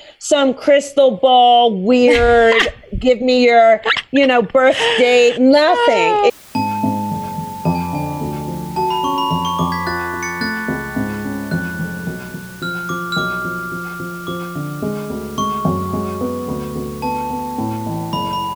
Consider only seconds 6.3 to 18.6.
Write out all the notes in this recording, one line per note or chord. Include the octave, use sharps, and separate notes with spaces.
G#2 A5
G#2
F#1
F#1
F2 A5
G#5
D3 G#5
D2
F3
F#4 A5
B5
C#4 C#6
B5
F2 B5
C#6
F2 D6
G#6 B6
F4 F#6 A6
F4
A6 C#7
A3 F#6 A6
C#2
G#2
C#4
F2 F#6
F1
B1
B1
F3 F6
F3 D6
F6
B1 D6
F3
F3
F3
F3 D6
D3
G#3
D2
G#3 C#6
F#2
G#3
B3
D2
D2
B3 A5
B3
A2
A1
F#1 B5
B5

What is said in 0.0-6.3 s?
some crystal ball weird, give me your, you know, birth date, nothing.